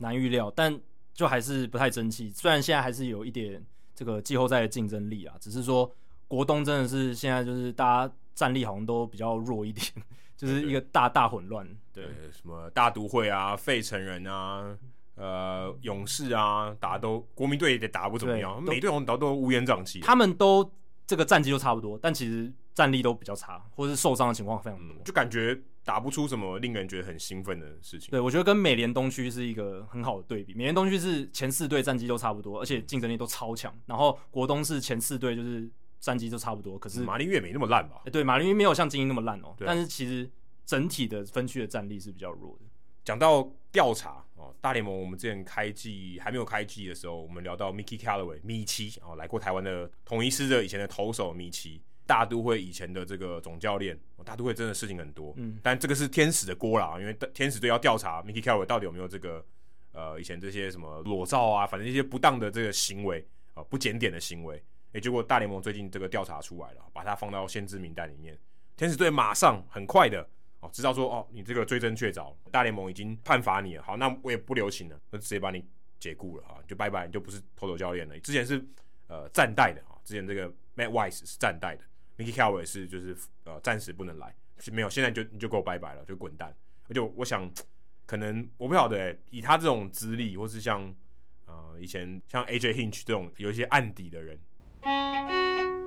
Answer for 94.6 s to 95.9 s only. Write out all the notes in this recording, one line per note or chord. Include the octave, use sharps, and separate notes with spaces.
C#4
F#4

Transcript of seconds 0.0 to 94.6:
难预料，但就还是不太争气。虽然现在还是有一点这个季后赛的竞争力啊，只是说国东真的是现在就是大家战力好像都比较弱一点，就是一个大大混乱。对，对，什么大都会啊，费城人啊。呃，勇士啊，打都国民队也打不怎么样，每队好像打都乌烟瘴气。他们都这个战绩都差不多，但其实战力都比较差，或者是受伤的情况非常多，嗯，就感觉打不出什么令人觉得很兴奋的事情。对，我觉得跟美联东区是一个很好的对比。美联东区是前四队战绩都差不多，而且竞争力都超强，然后国东是前四队就是战绩都差不多，可是马林鱼没那么烂吧？对，马林鱼没有像精英那么烂哦，但是其实整体的分区的战力是比较弱的。讲到调查哦，大联盟我们之前开季还没有开季的时候，我们聊到 Mickey Callaway 米奇哦，来过台湾的统一狮的以前的投手米奇，大都会以前的这个总教练，大都会真的事情很多，嗯，但这个是天使的锅啦，因为天使队要调查 Mickey Callaway 到底有没有这个 呃以前这些什么裸照啊，反正一些不当的这个行为啊，不检点的行为，诶，结果大联盟最近这个调查出来了，把它放到先知名单里面，天使队马上很快的。哦，知道说哦，你这个追证确凿，大联盟已经判罚你了。好，那我也不留情了，那直接把你解雇了哈，就拜拜，你就不是投手教练了。之前是 呃暂代的哈，之前这个 Matt Weiss 是暂代的，Mickey Callaway 是就是呃暂时不能来，是没有，现在就你就给我拜拜了，就滚蛋。而且我想，可能我不晓得，以他这种资历，或是像 呃以前像 AJ Hinch 这种有一些案底的人，